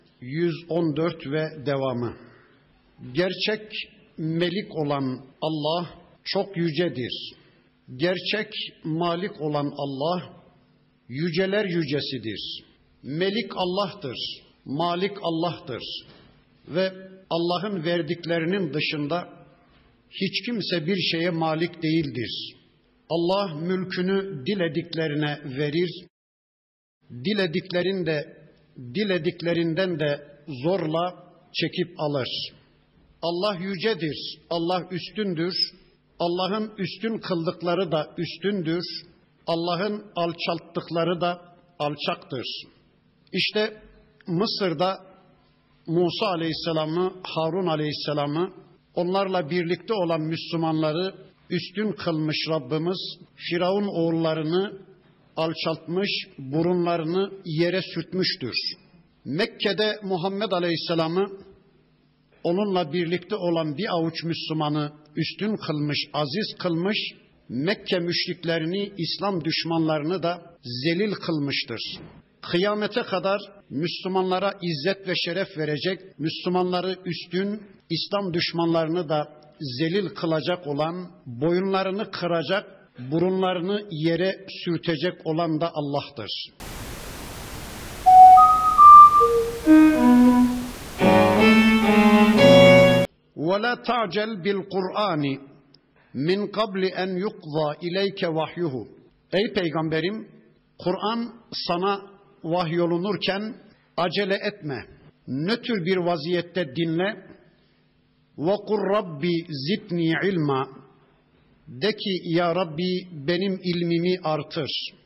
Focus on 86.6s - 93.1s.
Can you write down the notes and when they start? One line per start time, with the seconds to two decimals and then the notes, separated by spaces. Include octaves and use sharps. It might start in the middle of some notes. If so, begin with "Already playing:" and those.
88.06 F#5
88.37 D#6
88.78 D6
89.20 A#4
89.67 D#4
89.98 B3
90.98 G#2 F#3
91.39 A3 A#3 A4
91.82 G#3 A3
92.37 F2 B2 C#5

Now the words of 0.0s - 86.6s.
114 ve devamı. Gerçek melik olan Allah çok yücedir. Gerçek malik olan Allah yüceler yücesidir. Melik Allah'tır. Malik Allah'tır. Ve Allah'ın verdiklerinin dışında hiç kimse bir şeye malik değildir. Allah mülkünü dilediklerine verir. Dilediklerinde dilediklerinden de zorla çekip alır. Allah yücedir. Allah üstündür. Allah'ın üstün kıldıkları da üstündür. Allah'ın alçalttıkları da alçaktır. İşte Mısır'da Musa Aleyhisselam'ı, Harun Aleyhisselam'ı, onlarla birlikte olan Müslümanları üstün kılmış Rabbimiz Firavun oğullarını alçaltmış, burunlarını yere sürtmüştür. Mekke'de Muhammed Aleyhisselam'ı onunla birlikte olan bir avuç Müslümanı üstün kılmış, aziz kılmış, Mekke müşriklerini, İslam düşmanlarını da zelil kılmıştır. Kıyamete kadar Müslümanlara izzet ve şeref verecek, Müslümanları üstün, İslam düşmanlarını da zelil kılacak olan, boyunlarını kıracak, burunlarını yere sürtecek olan da Allah'tır.